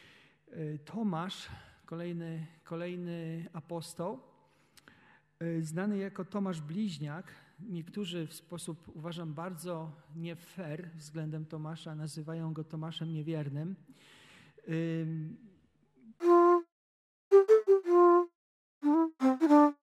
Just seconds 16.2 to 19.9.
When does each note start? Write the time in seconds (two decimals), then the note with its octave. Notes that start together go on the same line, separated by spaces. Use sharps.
16.22 F4
17.32 G4
17.48 A4
17.67 G4
17.85 F4
18.83 D4
18.94 E4
19.21 C4
19.41 E4
19.48 D4